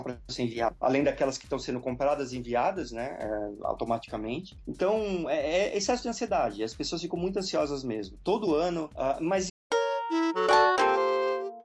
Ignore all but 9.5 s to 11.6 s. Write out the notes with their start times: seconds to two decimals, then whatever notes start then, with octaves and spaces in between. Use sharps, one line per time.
9.72 A#4 C#5
10.10 E4
10.35 F#3 A4
10.48 F#4 D5 G#5 A5
10.78 A#3 C4 F4 G4 A4
10.97 C5